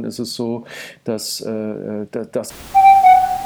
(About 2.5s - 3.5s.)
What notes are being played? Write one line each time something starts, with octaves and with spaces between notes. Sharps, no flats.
G5
F#5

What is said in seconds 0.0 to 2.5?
ist es so, dass, äh, dass